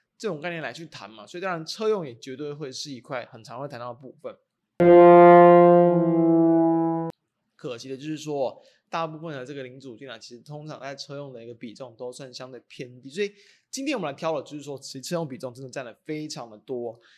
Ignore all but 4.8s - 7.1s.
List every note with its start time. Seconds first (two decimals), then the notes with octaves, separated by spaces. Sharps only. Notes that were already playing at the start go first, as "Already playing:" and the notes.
Already playing: F3
5.85 E3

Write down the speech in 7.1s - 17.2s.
可惜的就是说，大部分的这个零组件啊，其实通常在车用的一个比重都算相对偏低。所以今天我们来挑的，就是说，其实车用比重真的占了非常的多。